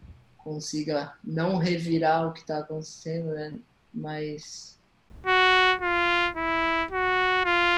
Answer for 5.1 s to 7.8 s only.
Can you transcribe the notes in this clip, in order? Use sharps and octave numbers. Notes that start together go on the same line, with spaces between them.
F#4
F4
E4
F#4
F4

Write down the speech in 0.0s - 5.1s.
consiga não revirar o que está acontecendo, né? Mas